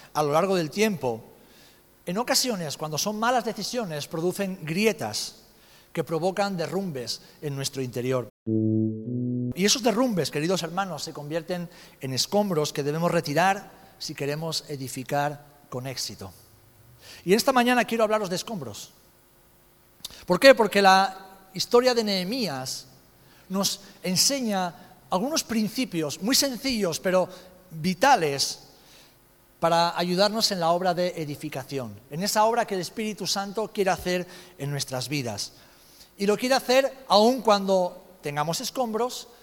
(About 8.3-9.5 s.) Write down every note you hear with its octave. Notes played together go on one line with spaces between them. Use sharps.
A2
B2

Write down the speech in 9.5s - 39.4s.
Y esos derrumbes, queridos hermanos, se convierten en escombros que debemos retirar si queremos edificar con éxito. Y esta mañana quiero hablaros de escombros. ¿Por qué? Porque la historia de Nehemías nos enseña algunos principios muy sencillos, pero vitales, para ayudarnos en la obra de edificación, en esa obra que el Espíritu Santo quiere hacer en nuestras vidas. Y lo quiere hacer aun cuando tengamos escombros,